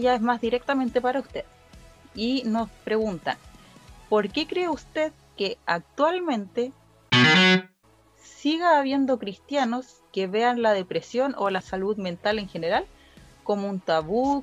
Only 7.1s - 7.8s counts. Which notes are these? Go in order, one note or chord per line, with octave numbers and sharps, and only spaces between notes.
B2
D#3
F#3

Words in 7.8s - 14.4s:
siga habiendo cristianos que vean la depresión o la salud mental en general como un tabú,